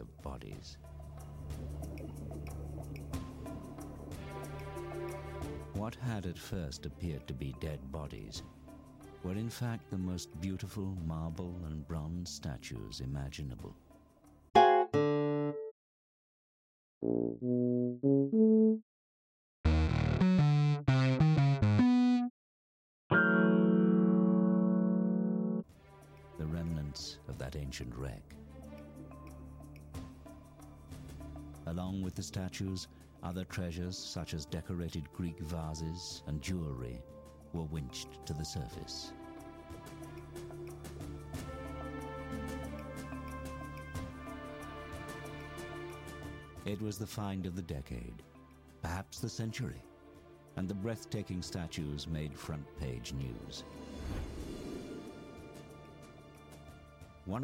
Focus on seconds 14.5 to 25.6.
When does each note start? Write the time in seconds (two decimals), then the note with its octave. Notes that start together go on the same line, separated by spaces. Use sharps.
14.55 F#4 G#4 C5 F5 G5 G#5
14.94 D3
17.02 A#1
17.42 B2
18.03 C#3
18.33 A3
19.65 D#2
19.89 D#1
20.21 F#3
20.39 D3
20.88 C3
21.20 D#3
21.38 C#3
21.62 G#2
21.79 B3
23.11 E3 F#3 A3 F6 G6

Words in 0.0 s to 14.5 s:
of bodies. What had at first appeared to be dead bodies were in fact the most beautiful marble and bronze statues imaginable.